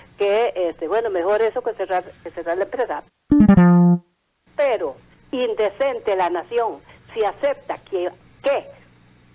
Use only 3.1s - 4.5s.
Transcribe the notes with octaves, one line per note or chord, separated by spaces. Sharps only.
D4
G#3
G3
F3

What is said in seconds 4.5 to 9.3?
Pero indecente la nación si acepta que, que